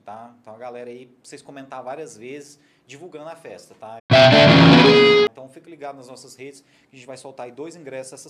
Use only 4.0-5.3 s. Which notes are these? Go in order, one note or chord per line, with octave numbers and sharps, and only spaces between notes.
B2 E5 G5
A3 D4
C#3 E3 C#4 F4
F#3 A#3 B3 B4
G#4